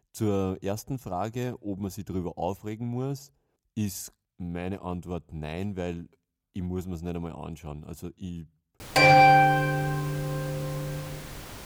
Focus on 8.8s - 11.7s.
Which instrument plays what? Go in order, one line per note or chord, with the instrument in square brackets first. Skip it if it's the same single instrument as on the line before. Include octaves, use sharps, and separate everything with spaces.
[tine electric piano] D3 G4 [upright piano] C5 [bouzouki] G5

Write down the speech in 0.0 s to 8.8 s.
Zur ersten Frage, ob man sich darüber aufregen muss, ist meine Antwort nein, weil ich muss mir es nicht einmal anschauen. Also ich